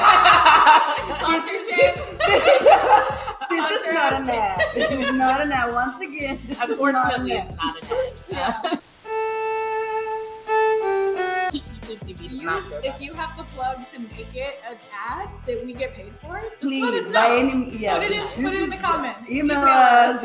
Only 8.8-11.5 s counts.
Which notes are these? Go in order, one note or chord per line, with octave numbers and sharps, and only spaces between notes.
A4
A4
G4
F#4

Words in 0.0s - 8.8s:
Sponsorship. this is not an ad. This is not an ad. Once again, this Unfortunately, is it's not not an ad.